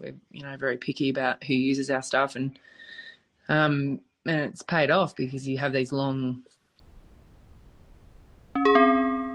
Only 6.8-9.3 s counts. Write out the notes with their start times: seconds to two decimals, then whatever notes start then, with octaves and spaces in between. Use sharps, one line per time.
8.55 C#4
8.65 G#4
8.75 C4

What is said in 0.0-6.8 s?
We're you know very picky about who uses our stuff, and um, and it's paid off because you have these long,